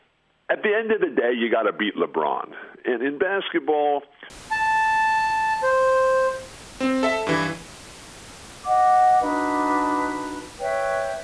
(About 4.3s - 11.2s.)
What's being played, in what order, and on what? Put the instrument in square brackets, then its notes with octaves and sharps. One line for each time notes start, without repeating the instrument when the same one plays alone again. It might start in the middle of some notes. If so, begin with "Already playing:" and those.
[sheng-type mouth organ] A5
C5
[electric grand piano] C4
A4 E5
G2 E3
[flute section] D#5 F#5 D6
D4 D#4 F#4 B4
B4 C#5 E5 G5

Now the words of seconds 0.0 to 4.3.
at the end of the day, you got to beat LeBron. And in basketball,